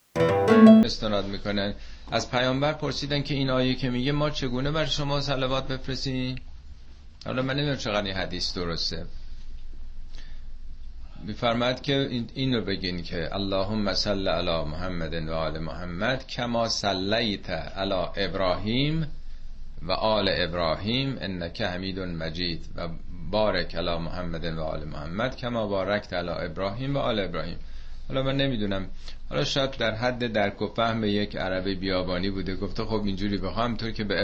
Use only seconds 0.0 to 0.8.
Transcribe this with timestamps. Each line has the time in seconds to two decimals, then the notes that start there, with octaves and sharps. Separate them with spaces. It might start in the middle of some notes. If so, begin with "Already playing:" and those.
0.16 E2 E3
0.29 G2
0.48 A3 A#3 C#4
0.66 E5